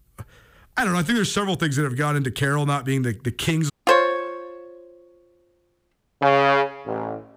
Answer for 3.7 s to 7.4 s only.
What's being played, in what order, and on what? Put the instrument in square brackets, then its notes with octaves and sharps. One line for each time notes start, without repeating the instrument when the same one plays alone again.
[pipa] F4 C5 C#5
[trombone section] C#3
A1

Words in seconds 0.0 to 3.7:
I don't know. I think there's several things that have gone into Carroll not being the, the kings